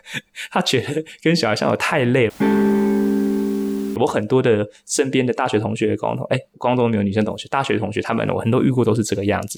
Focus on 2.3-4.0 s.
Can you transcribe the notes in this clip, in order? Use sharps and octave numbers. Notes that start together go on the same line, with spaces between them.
G#3 C#4 G4 A4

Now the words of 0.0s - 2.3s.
他觉得跟小孩相处太累。